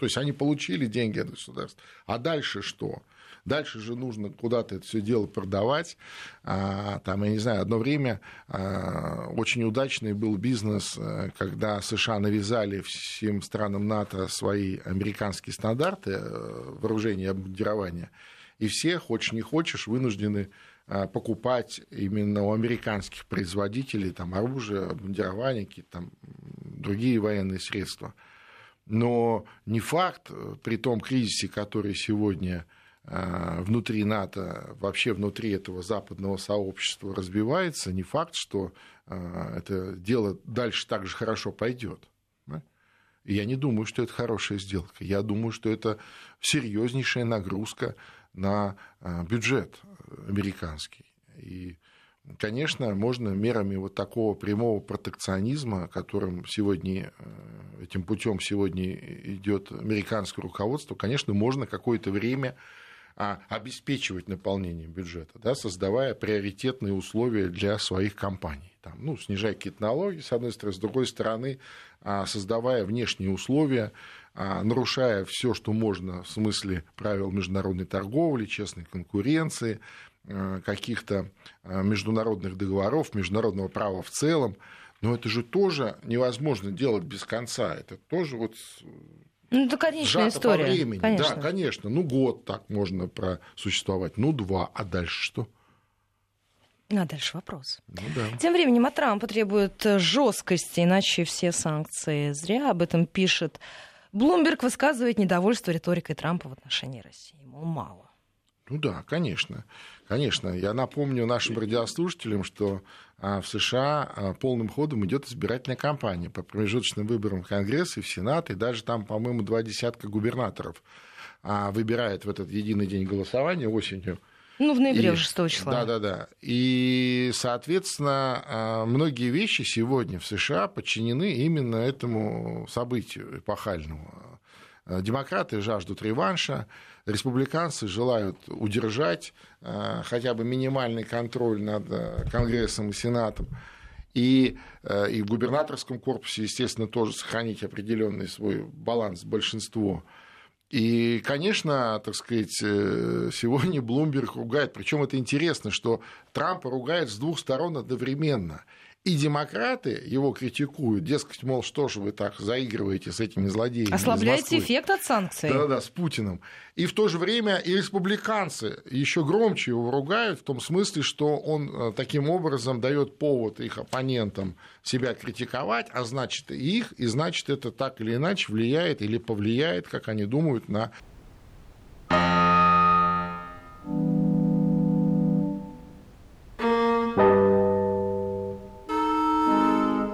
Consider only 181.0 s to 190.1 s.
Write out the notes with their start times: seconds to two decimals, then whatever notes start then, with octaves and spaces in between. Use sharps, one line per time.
182.10 F2 D#5 D#6
183.85 E3 G3 B3 D4
186.59 A#3
187.17 G2 G4 B4 D#5 A5
188.90 D#4 A4
189.46 G#1 G#3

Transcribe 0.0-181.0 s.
то есть они получили деньги от государства. А дальше что? Дальше же нужно куда-то это все дело продавать. А, там, я не знаю, одно время а, очень удачный был бизнес, э, когда США навязали всем странам НАТО свои американские стандарты вооружения и обмундирования. И все, хочешь не хочешь, вынуждены Э, покупать именно у американских производителей там, оружие, обмундирование, какие-то там другие военные средства. Но не факт, э, при том кризисе, который сегодня э, внутри НАТО, вообще внутри этого западного сообщества разбивается, не факт, что это дело дальше так же хорошо пойдет. Я не думаю, что это хорошая сделка. Я думаю, что это серьезнейшая нагрузка на бюджет американский. И, конечно, можно мерами вот такого прямого протекционизма, которым сегодня, э, этим путем сегодня идет американское руководство, конечно, можно какое-то время а, обеспечивать наполнение бюджета, да, создавая приоритетные условия для своих компаний. Там, ну, снижая какие-то налоги, с одной стороны, с другой стороны, а, создавая внешние условия, а, нарушая все, что можно в смысле правил международной торговли, честной конкуренции, а, каких-то международных договоров, международного права в целом. Но это же тоже невозможно делать без конца. Это тоже вот ну, это конечная история. по времени. Конечно. Да, конечно. Ну, год так можно просуществовать, ну, два, а дальше что? А дальше вопрос. Ну, да. Тем временем, а Трампа требует жесткости, иначе все санкции зря. Об этом пишет Блумберг, высказывает недовольство риторикой Трампа в отношении России. Ему мало. Ну да, конечно. Конечно. Я напомню нашим радиослушателям, что а, в США а, полным ходом идет избирательная кампания по промежуточным выборам в Конгресс и в Сенат, и даже там, по-моему, два десятка губернаторов а, выбирает в этот единый день голосования осенью. Ну, в ноябре уже 6 числа. Да, да, да. И, соответственно, многие вещи сегодня в США подчинены именно этому событию эпохальному. Э, демократы жаждут реванша, республиканцы желают удержать э, хотя бы минимальный контроль над э, Конгрессом и Сенатом. И, и в губернаторском корпусе, естественно, тоже сохранить определенный свой баланс большинство. И, конечно, так сказать, сегодня Блумберг ругает, причем это интересно, что Трампа ругает с двух сторон одновременно. И демократы его критикуют, дескать, мол, что же вы так заигрываете с этими злодеями Ослабляете эффект от санкций. Да-да, с Путиным. И в то же время и республиканцы еще громче его ругают в том смысле, что он э, таким образом дает повод их оппонентам себя критиковать, а значит и их, и значит это так или иначе влияет или повлияет, как они думают, на